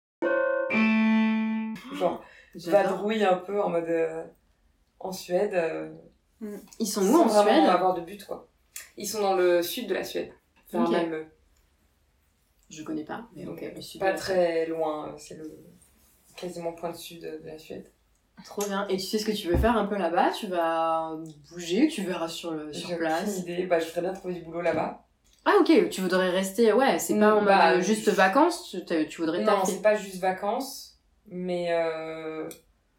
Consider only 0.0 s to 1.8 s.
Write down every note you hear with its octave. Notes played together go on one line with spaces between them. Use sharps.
E4 C5 C#5
A3 D7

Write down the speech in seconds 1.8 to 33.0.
genre vadrouille un peu en mode euh, en Suède. euh, Ils sont où en vraiment Suède? avoir de but, quoi. Ils sont dans le sud de la Suède. Enfin, Ok. même Je connais pas, mais ok, mais super. pas très loin. C'est le quasiment point de sud de la Suède. Trop bien. Et tu sais ce que tu veux faire un peu là-bas? Tu vas bouger, tu verras sur, le, sur place? idée. Bah, je voudrais bien trouver du boulot là-bas. Ah ok, tu voudrais rester, ouais, c'est pas en mode Bah, euh, juste je- vacances, tu, tu voudrais Non, c'est pas juste vacances, mais euh,